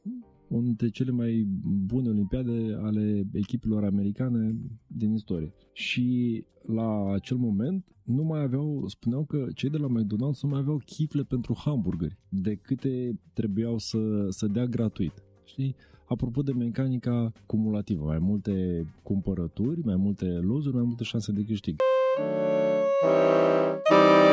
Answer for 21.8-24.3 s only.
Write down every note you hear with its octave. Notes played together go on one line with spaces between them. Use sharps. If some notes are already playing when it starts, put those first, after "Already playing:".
Already playing: C5
D#3 F#3 A3 D4 C#5
E3 G3 C4 D#4
D#5
E3 G3 C4 D#4 D5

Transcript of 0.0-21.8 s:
una dintre cele mai bune olimpiade ale echipelor americane din istorie. Și la acel moment nu mai aveau, spuneau că cei de la McDonald's nu mai aveau chifle pentru hamburgeri de câte trebuiau să, să dea gratuit. Știi? Apropo de mecanica cumulativă, mai multe cumpărături, mai multe lozuri, mai multe șanse de câștig.